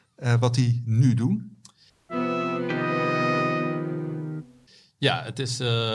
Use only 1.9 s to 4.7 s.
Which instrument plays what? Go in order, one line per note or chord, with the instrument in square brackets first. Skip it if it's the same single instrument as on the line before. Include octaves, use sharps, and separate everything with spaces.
[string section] C3 B3 [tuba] F3 [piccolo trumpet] E5
[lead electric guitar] D#3 G4 [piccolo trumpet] D#5